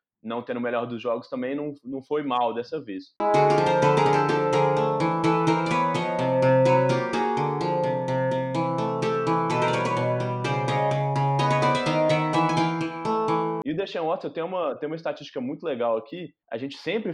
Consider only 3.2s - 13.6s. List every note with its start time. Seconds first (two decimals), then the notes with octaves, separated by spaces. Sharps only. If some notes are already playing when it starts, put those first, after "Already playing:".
Already playing: G#3 E4
3.34 D3 F#4 G#4
3.50 F4 G4
3.58 F3
3.66 A#4 C5
3.82 D3 A4 B4
3.97 G#4 A#4
4.06 D3
4.13 G4 A4
4.29 F3 G4 A4
4.53 D3 G#4 A#4
4.77 A3
5.00 E3
5.24 E3 A4 B4
5.47 E3 A#4 C5
5.66 B3 B4 C#5 D5
5.94 F3 C#5 D#5
6.19 C3
6.42 C3
6.65 F#3 B4 C#5
6.89 A#3 F4 G4
7.13 A#3 F#4 G#4
7.37 D3
7.61 F3
7.83 C3
8.08 C3
8.31 C3
8.55 E3
8.78 A3
9.02 A3 G4 A4
9.27 E3
9.50 B2 A4 B4
9.62 A#4 C5
9.68 D5
9.73 G3 B4 C#5
9.85 B4 C#5
9.97 B2
10.20 G3
10.44 C#3 C5 D5
10.68 C#3 C#5 D#5
10.91 C#3
11.16 C#3
11.39 B3 C#5 D#5
11.50 B4 C#5
11.62 B3 C5 D5
11.75 D5 E5
11.86 D#3 D#5 F5
12.09 D#3 E5 F#5
12.33 E3 E5 F#5
12.49 G#5
12.57 E3 F5 G5
12.81 E3
13.05 A3
13.28 E3